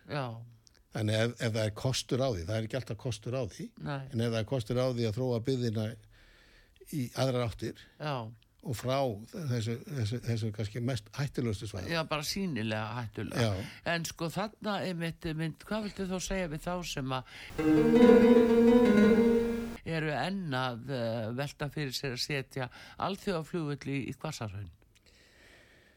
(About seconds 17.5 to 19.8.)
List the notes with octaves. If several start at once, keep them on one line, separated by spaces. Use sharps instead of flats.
D#3
A#3
B3
G#3
A#3
B3
A#3
A#3
B3
G#3
G#3
A#3